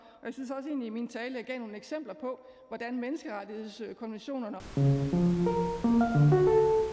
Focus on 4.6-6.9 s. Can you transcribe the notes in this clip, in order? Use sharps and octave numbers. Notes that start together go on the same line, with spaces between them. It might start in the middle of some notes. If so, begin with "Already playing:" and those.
C#3
F3
A#4
A#3
F5
D3
F#4
A4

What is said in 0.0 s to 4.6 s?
Og jeg synes også egentlig i min tale, jeg gav nogle eksempler på, hvordan menneskerettighedskonventionerne